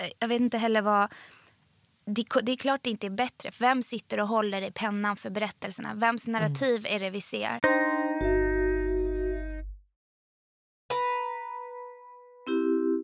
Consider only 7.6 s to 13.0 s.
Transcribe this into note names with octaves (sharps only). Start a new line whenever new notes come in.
D4 D#4 C5 G5 C6 A#6
G1 F#4 E5
B4 A#5
C4 E4 G4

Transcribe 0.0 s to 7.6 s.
jag vet inte heller vad det, det är klart det inte är bättre. För vem sitter och håller i pennan för berättelserna? Vems narrativ är det vi ser?